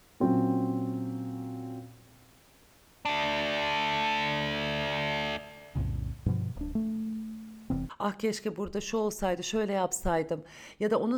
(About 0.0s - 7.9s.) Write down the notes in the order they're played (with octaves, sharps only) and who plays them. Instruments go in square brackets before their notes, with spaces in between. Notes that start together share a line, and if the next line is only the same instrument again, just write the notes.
[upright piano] A#2 F#3 C4 C#4
[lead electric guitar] A3 D4
[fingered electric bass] B1 F2 A2 C#3
G2 B2 F3
D1 D4
A3
E1 E2 C3 C4